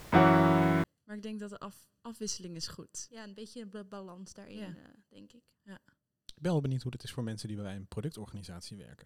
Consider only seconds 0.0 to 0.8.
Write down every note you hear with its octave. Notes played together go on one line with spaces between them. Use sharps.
F#2 E3 E4 F#4 C#5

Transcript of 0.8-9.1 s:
Maar ik denk dat de af, afwisseling is goed. Ja, een beetje een ba- balans daarin, Ja. eh, denk ik. Ik ben wel benieuwd hoe het is voor mensen die bij een productorganisatie werken.